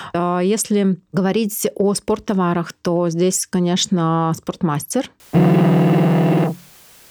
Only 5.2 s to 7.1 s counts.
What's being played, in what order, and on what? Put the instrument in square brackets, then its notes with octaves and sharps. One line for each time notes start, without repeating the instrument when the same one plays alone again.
[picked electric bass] D3 E3 F#3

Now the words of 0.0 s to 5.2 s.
А Если говорить о спорттоварах, то здесь, конечно, Спортмастер.